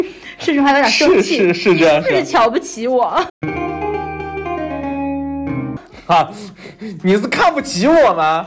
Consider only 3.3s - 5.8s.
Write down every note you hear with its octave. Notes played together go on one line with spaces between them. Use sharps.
D#2 D#3 G4
F4
G4
G#4
G4
G4
G4
F4
D#4
C#4
C#4
C#2 C3 D#3